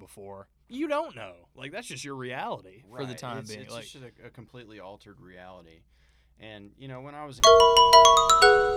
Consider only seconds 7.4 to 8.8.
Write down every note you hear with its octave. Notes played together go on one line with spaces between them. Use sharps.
A#4 E5 C#6
B5
B5
A#4 E5 B5
C#6
D#6
E6
G#4 B4 F#5 F#6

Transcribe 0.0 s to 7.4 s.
before, you don't know. Like that's just your reality for the time it's, being. It's like, just a, a completely altered reality. And you know, when I was